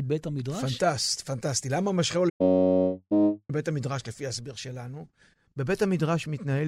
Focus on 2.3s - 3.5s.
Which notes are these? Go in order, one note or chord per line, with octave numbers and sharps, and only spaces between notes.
F#2
G#2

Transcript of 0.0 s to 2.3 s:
בית המדרש? פנטסט, פנטסטי. למה משכהו אל